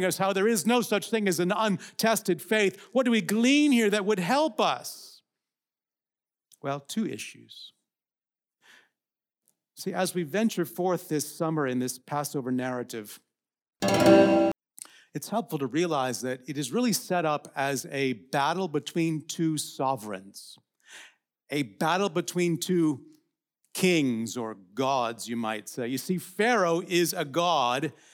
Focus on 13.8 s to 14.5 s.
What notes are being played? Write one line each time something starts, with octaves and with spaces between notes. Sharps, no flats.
G2
G3
E3
F2
G3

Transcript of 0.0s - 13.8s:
us how there is no such thing as an untested faith, what do we glean here that would help us? Well, two issues. See, as we venture forth this summer in this Passover narrative,